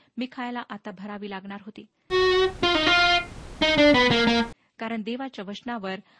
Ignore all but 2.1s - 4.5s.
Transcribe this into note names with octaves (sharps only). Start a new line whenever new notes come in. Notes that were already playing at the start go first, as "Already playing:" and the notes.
Already playing: F#4
F4
D#4
F4
D#4
D4
B3
A#3
A#3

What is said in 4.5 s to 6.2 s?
कारण देवाच्या वचनावर